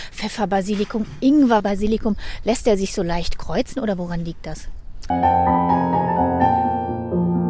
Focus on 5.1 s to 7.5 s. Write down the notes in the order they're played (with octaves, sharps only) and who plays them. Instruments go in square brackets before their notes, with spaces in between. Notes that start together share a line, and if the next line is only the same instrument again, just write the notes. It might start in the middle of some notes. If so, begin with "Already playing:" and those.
Already playing: [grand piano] F2 F#5 G#5
F2 G5 A5
F2 A5 B5
C3 G#5 A#5
C3 G#5 A#5
A5
F2 F#5 G#5
A#2 G5 A5
A#3
A#2
F3
A#3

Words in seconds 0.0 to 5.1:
Pfefferbasilikum, Ingwerbasilikum. Lässt er sich so leicht kreuzen oder woran liegt das?